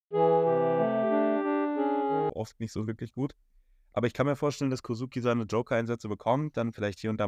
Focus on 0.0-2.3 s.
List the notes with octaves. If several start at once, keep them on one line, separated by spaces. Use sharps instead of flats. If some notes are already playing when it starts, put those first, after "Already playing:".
E3 G#4
C3 G4
A3
D4
D4
C#4 G#4
D#3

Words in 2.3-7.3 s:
oft nicht so wirklich gut. Aber ich kann mir vorstellen, dass Kozuki seine Joker-Einsätze bekommt, dann vielleicht hier und da